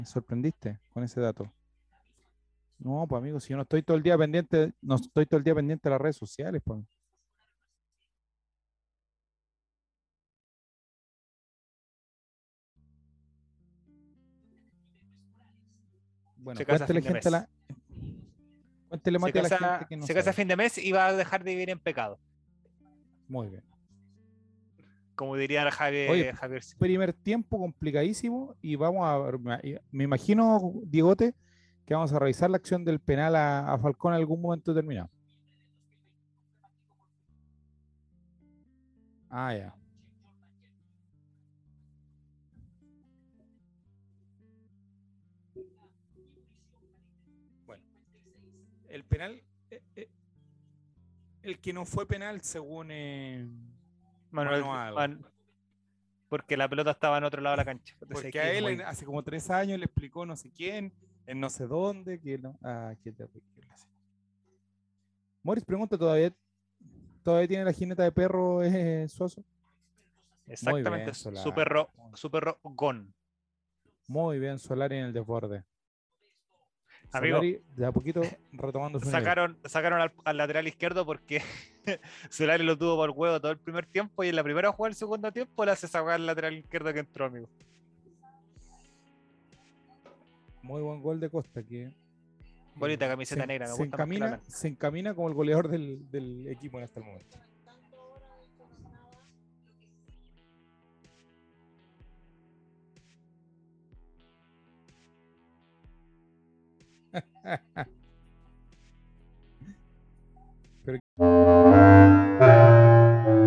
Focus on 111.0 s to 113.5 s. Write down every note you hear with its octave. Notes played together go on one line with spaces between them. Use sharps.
F2
F2
F2
G2
C3
A#2
A2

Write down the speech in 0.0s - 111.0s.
sorprendiste con ese dato. No, pues amigo, si yo no estoy todo el día pendiente, no estoy todo el día pendiente de las redes sociales, pues. Bueno, de gente la... Cuéntele a la casa, gente que no se casa a fin de mes y va a dejar de vivir en pecado. Muy bien. Como diría Javier, Oye, Javier. primer tiempo complicadísimo y vamos a me- me imagino Diegote que vamos a revisar la acción del penal a, a Falcón en algún momento determinado. Ah, ya. Penal, eh, eh, el que no fue penal según eh, Manuel- Manuel. Man- porque la pelota estaba en otro lado de la cancha. Entonces, Porque a él muy- hace como tres años le explicó no sé quién, en no sé dónde, que no. Ah, qué terrible. Morris pregunta, ¿todavía, ¿todavía tiene la jineta de perro eh, Suazo? Exactamente, bien, su- perro, su perro Gon. Muy bien, Solari en el desborde. Amigo. De a poquito retomando su nivel. Sacaron, sacaron al, al lateral izquierdo porque Solari lo tuvo por huevo todo el primer tiempo y en la primera jugada del segundo tiempo le hace sacar al lateral izquierdo que entró, amigo. Muy buen gol de Costa que Bonita eh, camiseta se- negra, me se gusta encamina, blanca. se encamina como el goleador del, del equipo en el momento. ¿Pero